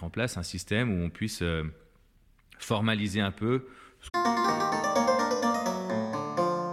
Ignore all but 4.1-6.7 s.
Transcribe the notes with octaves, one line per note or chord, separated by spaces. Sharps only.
F4
A#3 F#4
F4
G4
D#3 F#4
G4
D#3 A4
D5
A#3 C#5
C5
D4 A#4
B4
A#3 D5
D#5
F#3 E5
A2
D3
F3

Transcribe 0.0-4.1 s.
en place un système où on puisse formaliser un peu ce